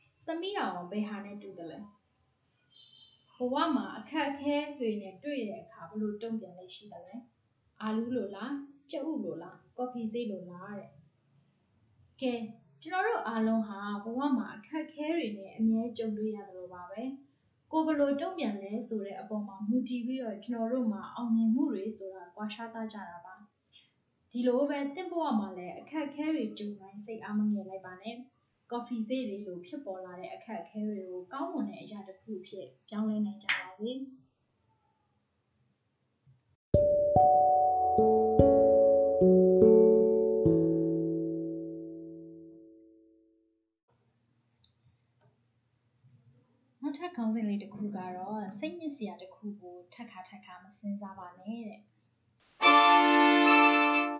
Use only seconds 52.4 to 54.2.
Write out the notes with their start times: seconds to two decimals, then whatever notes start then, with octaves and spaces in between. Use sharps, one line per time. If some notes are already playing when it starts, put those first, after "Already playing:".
52.61 D4 F4 A4 D6 E6
53.45 D6 E6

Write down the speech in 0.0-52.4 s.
သမီးအောင်ဘယ်ဟာနဲ့တူတယ်လဲဘဝမှာအခက်အခဲတွေနဲ့တွေ့တဲ့အခါဘလို့တုံ့ပြန်လိုက်ရှိတယ်လဲအာလူးလိုလားကြက်ဥလိုလားကော်ဖီစိတ်လိုလားတဲ့ကဲကျွန်တော်တို့အားလုံးဟာဘဝမှာအခက်အခဲတွေနဲ့အမြဲကြုံတွေ့ရတယ်လို့ပါပဲကိုဘလို့တုံ့ပြန်လဲဆိုတဲ့အပေါ်မှာမူတည်ပြီးတော့ကျွန်တော်တို့မှာအောင်မြင်မှုတွေဆိုတာကွာခြားသားကြတာပါဒီလိုပဲတင့်ဘဝမှာလည်းအခက်အခဲတွေကြုံတိုင်းစိတ်အားမငယ်လိုက်ပါနဲ့ကော်ဖီဆေးတွေလိုဖြစ်ပေါ်လာတဲ့အခက်အခဲတွေကိုကောင်းမွန်တဲ့အရာတစ်ခုဖြစ်ပြောင်းလဲနိုင်ကြပါစေ။ထပ်ခေါင်းစဉ်လေးတစ်ခုကတော့စိတ်ညစ်စရာတစ်ခုကိုထက်ခါထက်ခါမစင်စားပါနဲ့တဲ့။